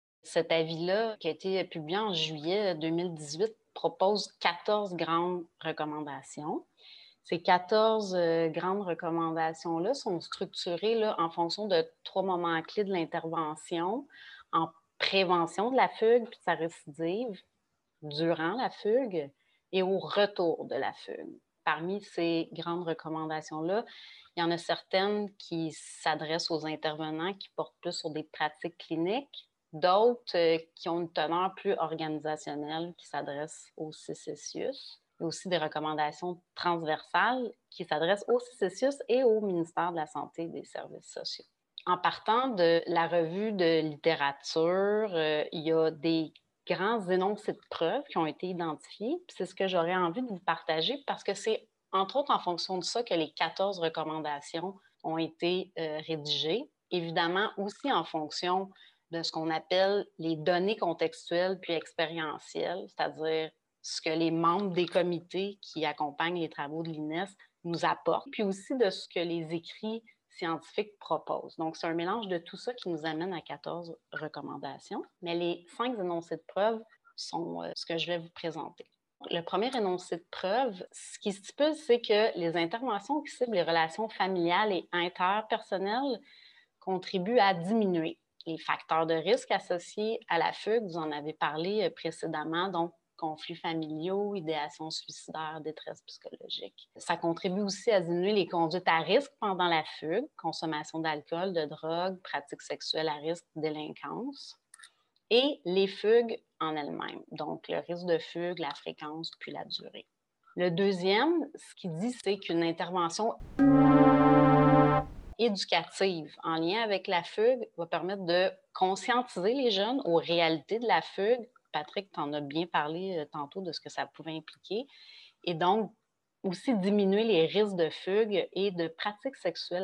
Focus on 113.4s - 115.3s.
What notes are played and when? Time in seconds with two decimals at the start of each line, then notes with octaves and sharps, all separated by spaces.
113.59 D3 C4 C#4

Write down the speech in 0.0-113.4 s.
Cet avis-là, qui a été publié en juillet 2018, propose 14 grandes recommandations. Ces 14 euh, grandes recommandations-là sont structurées là, en fonction de trois moments clés de l'intervention, en prévention de la fugue puis de sa récidive durant la fugue et au retour de la fugue. Parmi ces grandes recommandations-là, il y en a certaines qui s'adressent aux intervenants qui portent plus sur des pratiques cliniques, d'autres euh, qui ont une teneur plus organisationnelle qui s'adressent aux CCCIUS. Il y aussi des recommandations transversales qui s'adressent aux CCCIUS et au ministère de la Santé et des Services sociaux en partant de la revue de littérature, euh, il y a des grands énoncés de preuves qui ont été identifiés. C'est ce que j'aurais envie de vous partager parce que c'est entre autres en fonction de ça que les 14 recommandations ont été euh, rédigées. Évidemment, aussi en fonction de ce qu'on appelle les données contextuelles puis expérientielles, c'est-à-dire ce que les membres des comités qui accompagnent les travaux de l'INES nous apportent, puis aussi de ce que les écrits scientifiques proposent. Donc, c'est un mélange de tout ça qui nous amène à 14 recommandations. Mais les cinq énoncés de preuve sont euh, ce que je vais vous présenter. Le premier énoncé de preuve, ce qui stipule, c'est que les interventions qui ciblent les relations familiales et interpersonnelles contribuent à diminuer les facteurs de risque associés à la fugue. Vous en avez parlé euh, précédemment, donc conflits familiaux, idéation suicidaire, détresse psychologique. Ça contribue aussi à diminuer les conduites à risque pendant la fugue, consommation d'alcool, de drogue, pratiques sexuelles à risque, délinquance, et les fugues en elles-mêmes, donc le risque de fugue, la fréquence, puis la durée. Le deuxième, ce qu'il dit, c'est qu'une intervention